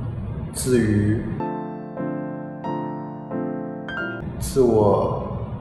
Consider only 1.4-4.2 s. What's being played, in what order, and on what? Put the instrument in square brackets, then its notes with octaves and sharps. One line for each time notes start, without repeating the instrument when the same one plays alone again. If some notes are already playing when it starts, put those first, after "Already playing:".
Already playing: [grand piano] D3 F3 A3 C4 A5
D3 F3 A3 C4
D3 F3 A3 C4 A#5
D3 F3 A3 C4
G6
A#2 G3 C4 E4 F6